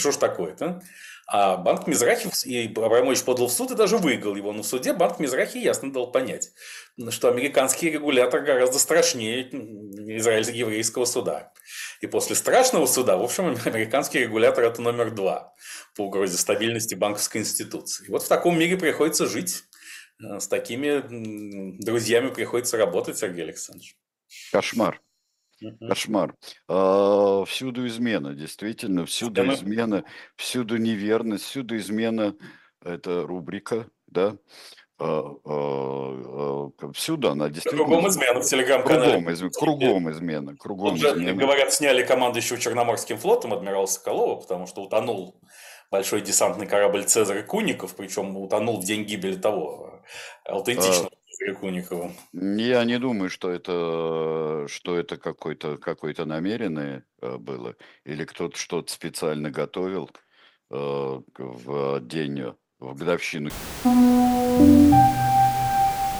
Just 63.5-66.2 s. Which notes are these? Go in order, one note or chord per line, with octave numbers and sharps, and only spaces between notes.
B3
F2 D4
B2 G5